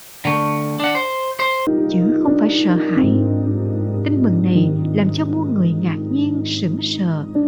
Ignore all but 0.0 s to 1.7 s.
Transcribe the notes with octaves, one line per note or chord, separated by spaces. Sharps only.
D3 A3
D4 F#5
C5
C5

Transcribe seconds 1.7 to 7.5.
chứ không phải sợ hãi. Tin mừng này làm cho muôn người ngạc nhiên, sững sờ